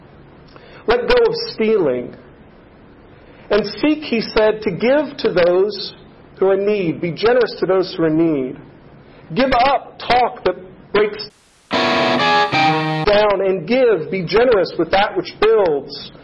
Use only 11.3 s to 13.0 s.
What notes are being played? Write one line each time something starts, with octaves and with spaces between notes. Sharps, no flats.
D3 B3 E4 F4 A#4 C#5
G#4 D5
C#3 D#4 G5
D#3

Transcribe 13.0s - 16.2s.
down and give. Be generous with that which builds.